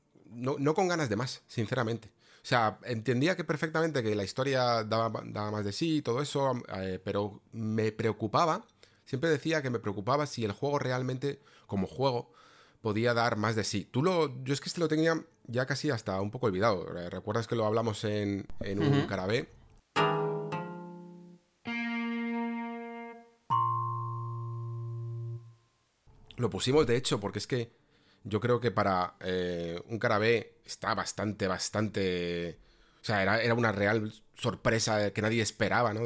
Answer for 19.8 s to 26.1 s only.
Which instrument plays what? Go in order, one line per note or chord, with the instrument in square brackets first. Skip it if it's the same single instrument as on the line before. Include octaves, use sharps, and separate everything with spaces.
[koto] D#3 E3 G3 G#3 D4 A#4
F3
[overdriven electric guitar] A#3
[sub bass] A#2 [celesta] A#5 C6 C#6